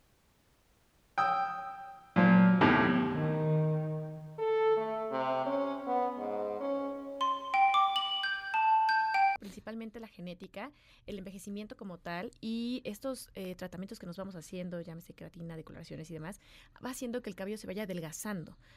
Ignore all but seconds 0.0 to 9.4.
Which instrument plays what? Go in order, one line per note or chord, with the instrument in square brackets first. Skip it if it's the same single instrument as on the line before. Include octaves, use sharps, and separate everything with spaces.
[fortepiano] G5 D#6 E6
[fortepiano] A#2 F3 [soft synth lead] F#3
[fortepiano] D#2 A2 C3 [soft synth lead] B3
[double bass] D#3
[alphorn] A4
A3
C3
C#4
B3
G#2
C#4
[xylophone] C6
G5
D6
F#7
G6
A5
G6
G5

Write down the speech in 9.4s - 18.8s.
principalmente la genética, el envejecimiento como tal y estos eh, tratamientos que nos vamos haciendo, llámese queratina, decoloraciones y demás, va haciendo que el cabello se vaya adelgazando